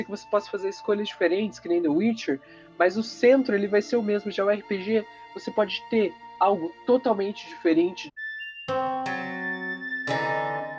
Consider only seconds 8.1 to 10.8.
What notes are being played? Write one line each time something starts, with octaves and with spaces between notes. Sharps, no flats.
A6
F7
C4 C#6
F#3 A6
D3 E3 D#4